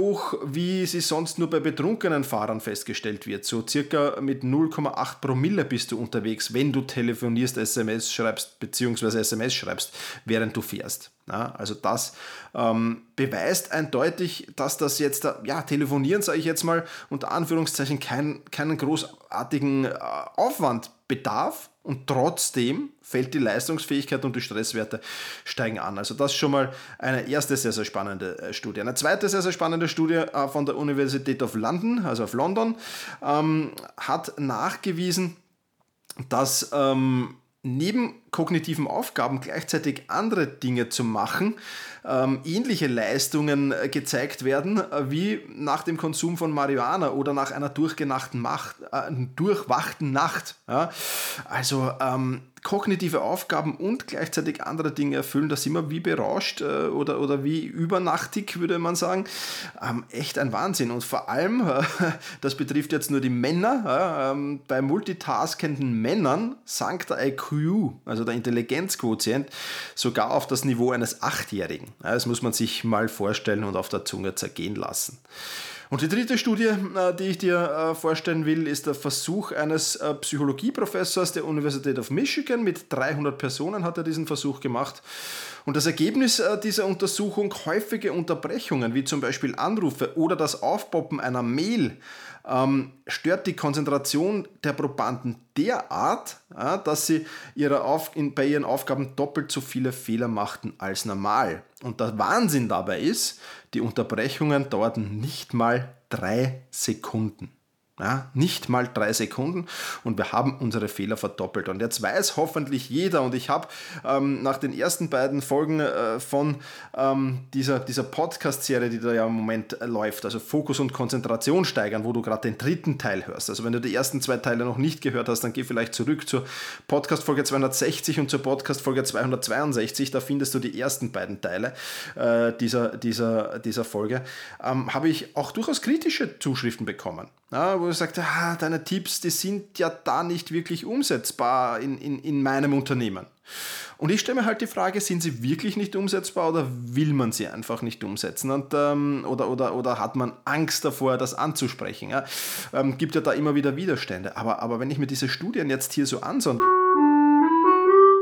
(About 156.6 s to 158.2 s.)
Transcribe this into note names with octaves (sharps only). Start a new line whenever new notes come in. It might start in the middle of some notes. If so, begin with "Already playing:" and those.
Already playing: F#4
D4
E4
F#4
G4